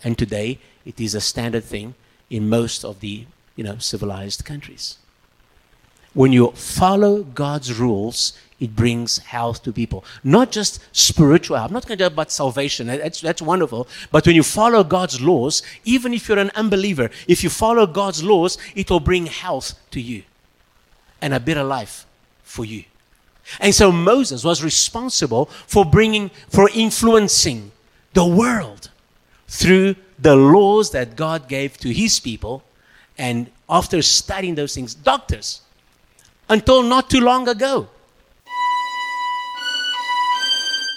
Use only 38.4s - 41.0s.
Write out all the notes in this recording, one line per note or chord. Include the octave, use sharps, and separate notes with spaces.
B5
F#6
B5
G6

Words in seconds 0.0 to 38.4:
And today, it is a standard thing in most of the you know, civilized countries. When you follow God's rules, it brings health to people. Not just spiritual. I'm not going to talk about salvation. That's, that's wonderful. But when you follow God's laws, even if you're an unbeliever, if you follow God's laws, it will bring health to you and a better life for you. And so Moses was responsible for bringing, for influencing the world through the laws that God gave to his people. And after studying those things, doctors, until not too long ago,